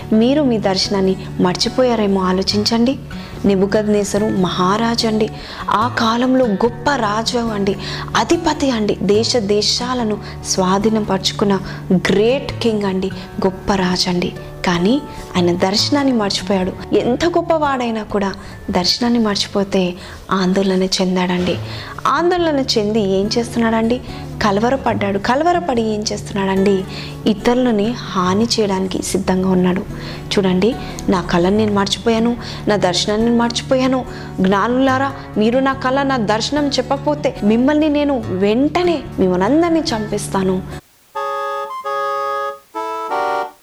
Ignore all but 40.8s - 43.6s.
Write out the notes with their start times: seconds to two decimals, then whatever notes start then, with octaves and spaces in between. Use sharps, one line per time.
41.15 G#4 C#5 A5
41.70 C6
41.85 G#4 C#5
42.75 E4 A4
43.10 D4 F#4 G4 A#4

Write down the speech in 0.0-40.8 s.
మీరు మీ దర్శనాన్ని మర్చిపోయారేమో ఆలోచించండి. నిబుకద్నేసరు మహారాజు అండి ఆ కాలంలో గొప్ప రాజు అండి. అధిపతి అండి. దేశ దేశాలను స్వాధీనపరుచుకున్న గ్రేట్ కింగ్ అండి. గొప్ప రాజు అండి కానీ ఆయన దర్శనాన్ని మర్చిపోయాడు. ఎంత గొప్పవాడైనా కూడా దర్శనాన్ని మర్చిపోతే ఆందోళన చెందాడండి. ఆందోళన చెంది ఏం చేస్తున్నాడండి? కలవరపడ్డాడు. కలవరపడి ఏం చేస్తున్నాడండి? ఇతరులని హాని చేయడానికి సిద్ధంగా ఉన్నాడు. చూడండి నా కళను నేను మర్చిపోయాను నా దర్శనాన్ని నేను మర్చిపోయాను. జ్ఞానులారా మీరు నా కళ నా దర్శనం చెప్పకపోతే మిమ్మల్ని నేను వెంటనే మిమ్మల్ని అందరినీ చంపిస్తాను